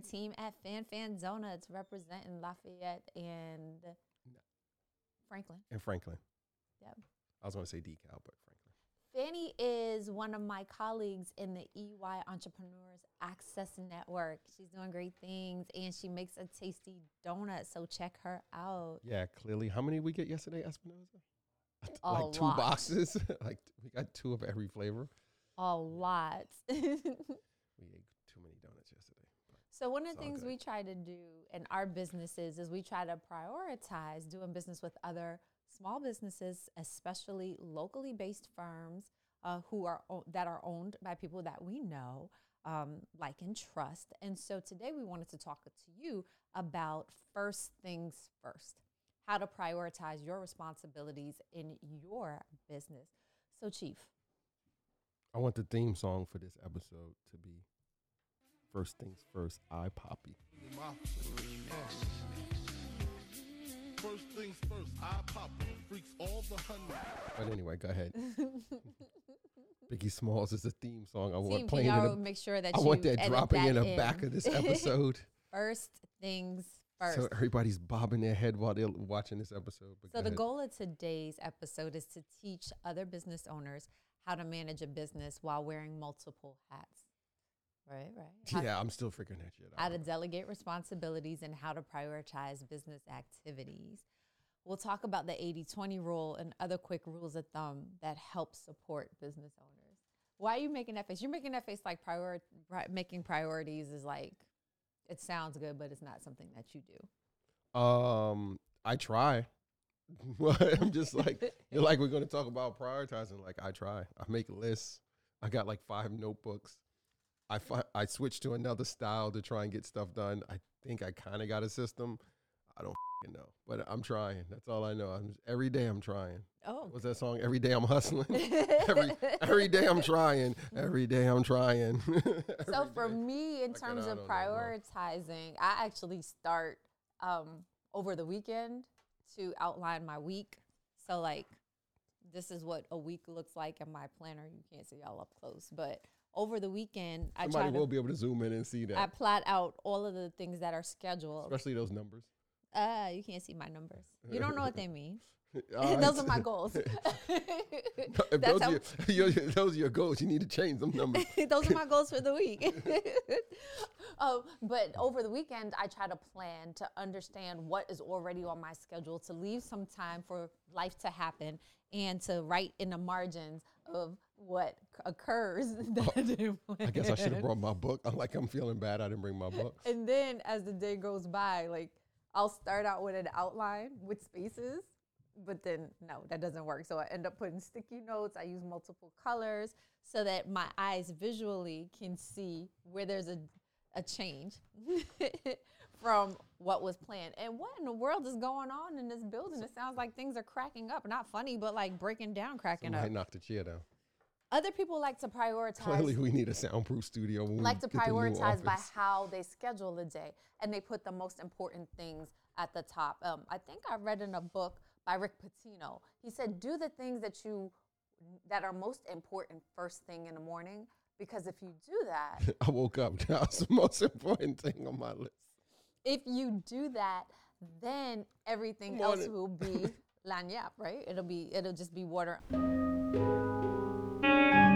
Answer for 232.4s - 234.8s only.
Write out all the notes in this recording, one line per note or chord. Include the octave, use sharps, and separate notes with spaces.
F2 C4 D#5
G#2 G#4 B4
G4
C#4 D4
G#1 D2 D3 G3 D5 G#5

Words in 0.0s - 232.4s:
team at Fan Fan Zona. It's representing Lafayette and Franklin. And Franklin. Yep. I was going to say DeKalb, but Franklin. Fanny is one of my colleagues in the EY Entrepreneurs Access Network. She's doing great things and she makes a tasty donut. So check her out. Yeah, clearly. How many we get yesterday, Espinosa? A like two lot. boxes. like we got two of every flavor. A lot. We ate too many donuts yesterday. So one of the things good. we try to do in our businesses is we try to prioritize doing business with other small businesses, especially locally based firms uh, who are o- that are owned by people that we know, um, like and trust. And so today we wanted to talk to you about first things first, how to prioritize your responsibilities in your business. So, Chief, I want the theme song for this episode to be First Things First, I Poppy. First things first, I pop freaks all the honey. But anyway, go ahead. Biggie Smalls is the theme song. I want team, can playing in y'all the, make sure that I you want that edit dropping in the back of this episode. First things first. so everybody's bobbing their head while they're watching this episode. But So go the ahead. goal of today's episode is to teach other business owners how to manage a business while wearing multiple hats. Right, right. How, Yeah, I'm still figuring that shit how to delegate responsibilities and how to prioritize business activities. We'll talk about the 80-20 rule and other quick rules of thumb that help support business owners. Why are you making that face? You're making that face like prior, pri- making priorities is like it sounds good, but it's not something that you do. Um, I try. I'm just like you're like we're gonna talk about prioritizing. Like I try. I make lists. I got like five notebooks. I fi- I switched to another style to try and get stuff done. I think I kind of got a system. I don't fing know, but I'm trying. That's all I know. I'm every day I'm trying. Oh, What's that song? Every day I'm hustling. every every day I'm trying. Every day I'm trying. So for me, in Like, terms I of don't know, prioritizing, I actually start um, over the weekend to outline my week. So like, this is what a week looks like in my planner. You can't see y'all up close, but over the weekend, I Somebody try will to be able to zoom in and see that. I plot out all of the things that are scheduled. especially those numbers. Uh, you can't see my numbers. You don't know what they mean. Right. Those are my goals. If those, how- are your, your- those are your goals, you need to change them numbers. Those are my goals for the week. oh, but over the weekend, I try to plan to understand what is already on my schedule, to leave some time for life to happen, and to write in the margins of what occurs. that oh, I didn't I guess I should have brought my book. I'm like, I'm feeling bad. I didn't bring my book. And then as the day goes by, like I'll start out with an outline with spaces, but then no, that doesn't work. So I end up putting sticky notes. I use multiple colors so that my eyes visually can see where there's a a change from what was planned. And what in the world is going on in this building? It sounds like things are cracking up. Not funny, but like breaking down, cracking I up. I knocked the chair down. Other people like to prioritize Clearly, we need a soundproof studio. When like to prioritize by how they schedule the day and they put the most important things at the top. Um, I think I read in a book by Rick Pitino. He said, do the things that you that are most important first thing in the morning because if you do that, I woke up. That was the most important thing on my list. if you do that, then everything else will be lagniappe, right? It'll be it'll just be water